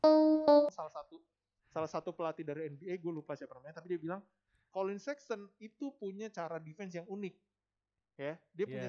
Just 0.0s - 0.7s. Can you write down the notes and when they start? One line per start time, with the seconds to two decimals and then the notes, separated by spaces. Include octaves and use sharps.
0.04 D#4
0.48 D4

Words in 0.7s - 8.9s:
salah satu salah satu pelatih dari NBA gue lupa siapa namanya tapi dia bilang Colin Sexton itu punya cara defense yang unik. Ya, dia punya